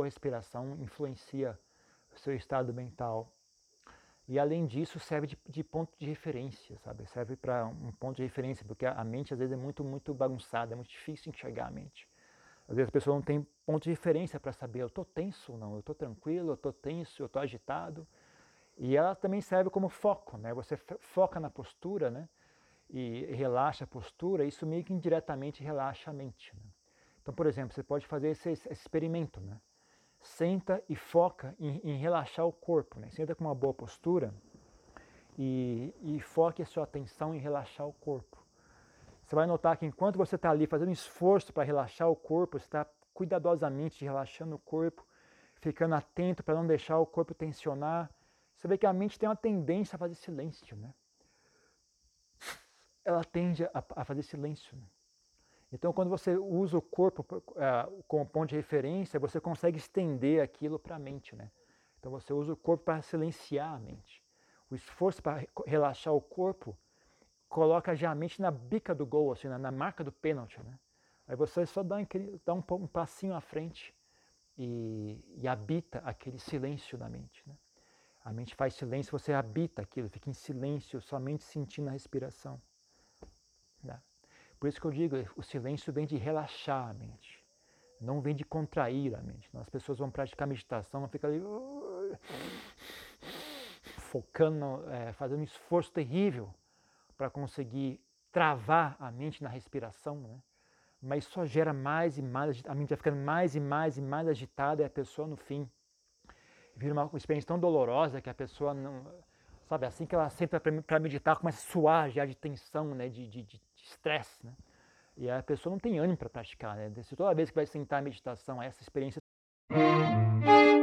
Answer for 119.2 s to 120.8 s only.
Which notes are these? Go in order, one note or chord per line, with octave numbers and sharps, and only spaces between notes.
D#3 F4
A2
D4 G#4